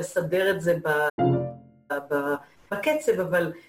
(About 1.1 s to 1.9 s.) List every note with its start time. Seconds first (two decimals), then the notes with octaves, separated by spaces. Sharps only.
1.18 F1 F2 C#3 F5
1.33 D5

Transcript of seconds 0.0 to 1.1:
לסדר את זה ב,